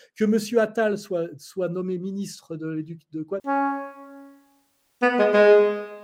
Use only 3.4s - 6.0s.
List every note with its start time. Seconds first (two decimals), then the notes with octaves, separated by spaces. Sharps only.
3.47 C#4
5.02 B3
5.18 G#3
5.34 G#3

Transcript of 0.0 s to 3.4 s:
que M. Attal soit, soit nommé ministre de, de quoi?